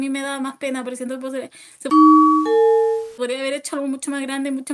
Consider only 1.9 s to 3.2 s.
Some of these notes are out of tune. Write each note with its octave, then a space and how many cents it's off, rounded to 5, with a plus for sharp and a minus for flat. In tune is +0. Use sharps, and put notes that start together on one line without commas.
D#4 +0 C#6 +40
A4 +40 G#5 +25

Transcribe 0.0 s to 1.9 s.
mí me da más pena, pero siento que se, se